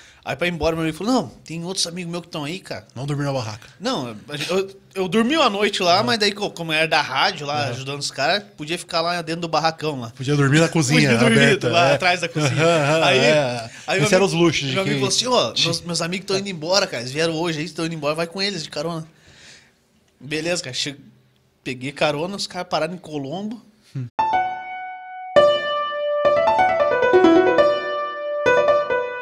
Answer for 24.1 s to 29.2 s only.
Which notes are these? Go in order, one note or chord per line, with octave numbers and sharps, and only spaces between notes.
A5
F#5
D5
D5
E5
A5
F#5
E5
D5
B4
B4
F#4
E4
F#4
B4
D5
B4
D5
D5
B4